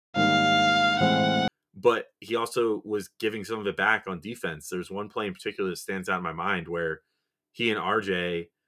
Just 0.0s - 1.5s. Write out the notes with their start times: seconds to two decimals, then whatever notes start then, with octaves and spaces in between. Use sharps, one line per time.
0.16 G#2 D#3 G3 A#3 F5
1.00 A2 E3 G#3 C4 F#5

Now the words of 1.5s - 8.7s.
but he also was giving some of it back on defense. There's one play in particular that stands out in my mind where he and RJ,